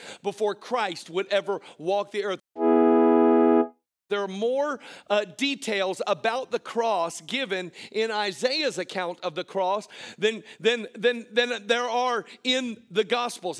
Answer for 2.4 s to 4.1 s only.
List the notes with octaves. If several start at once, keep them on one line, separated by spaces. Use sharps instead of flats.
B3 E4 G#4